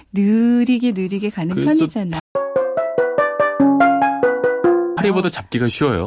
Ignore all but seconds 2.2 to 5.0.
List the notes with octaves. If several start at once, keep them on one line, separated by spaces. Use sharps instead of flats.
C#5
C5
E5
B4
D5
D5
C#4
F5
G#5
B4
B4
F4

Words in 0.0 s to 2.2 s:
느리게 느리게 가는 편이잖아요.